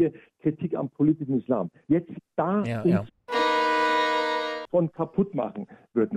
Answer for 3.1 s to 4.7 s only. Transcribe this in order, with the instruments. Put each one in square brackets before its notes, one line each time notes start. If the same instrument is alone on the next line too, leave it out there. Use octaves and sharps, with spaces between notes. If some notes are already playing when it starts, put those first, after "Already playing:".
[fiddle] A#3 D#4 [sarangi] B4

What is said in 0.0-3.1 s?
Kritik am politischen Islam jetzt da ja, uns ja.